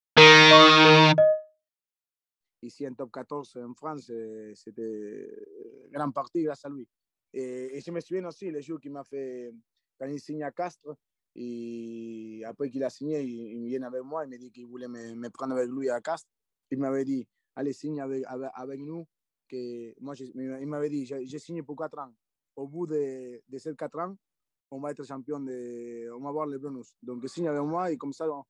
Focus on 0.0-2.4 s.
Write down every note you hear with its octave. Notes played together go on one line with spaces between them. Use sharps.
D#3 A#4
D#5 C#6
A#4
D#5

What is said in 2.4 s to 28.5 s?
ici en top 14 en France. Eh, c'était grande partie grâce à lui. Et, je me souviens aussi les jours qu'il m'a fait quand il signe à Castres. Et après qu'il a signé, il, vient avec moi, il m'a dit qu'il voulait me, me, prendre avec lui à Castres. Il m'avait dit, allez, signe avec, nous. Que moi, il m'avait dit, j'ai signé pour 4 ans. Au bout de, de ces 4 ans, on va être champion, de, on va avoir les bonus. Donc, signe avec moi et comme ça,